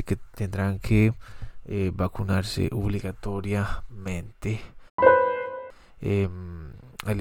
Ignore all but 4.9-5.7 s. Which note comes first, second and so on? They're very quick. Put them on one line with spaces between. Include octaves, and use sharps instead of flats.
B5 C5 B4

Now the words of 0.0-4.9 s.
que tendrán que eh, vacunarse obligatoriamente.